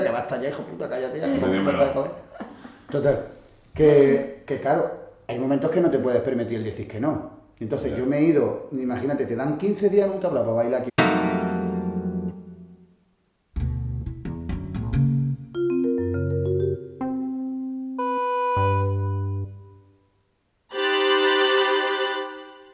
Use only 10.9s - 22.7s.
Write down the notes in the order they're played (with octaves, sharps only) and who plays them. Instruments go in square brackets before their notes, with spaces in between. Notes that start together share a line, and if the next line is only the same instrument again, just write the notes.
[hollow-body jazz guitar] F2 F#3 G3 A3 A#3 D#4
[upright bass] D2 B2
E4
E2
F#2 D3
B1 A2
C#3 A#3
[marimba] F4
C4
A#4
F#2
C#3
A#4
F#4
G4
[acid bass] C4
[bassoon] B4
[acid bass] G2
[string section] D#4 G4 C5 B5 F#6 A6